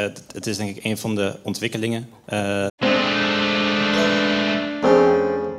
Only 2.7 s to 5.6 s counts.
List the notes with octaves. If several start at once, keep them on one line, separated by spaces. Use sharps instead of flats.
G#3 A3 C4 D4
B4 E5
F2 C#3 A3 C4 C#4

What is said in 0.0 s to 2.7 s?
het is denk ik een van de ontwikkelingen